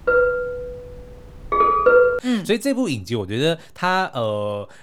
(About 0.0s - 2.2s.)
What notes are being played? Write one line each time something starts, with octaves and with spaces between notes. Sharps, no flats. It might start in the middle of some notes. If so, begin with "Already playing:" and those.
B4
G#4
A4
B4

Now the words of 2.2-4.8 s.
嗯，所以这部影集，我觉得它呃，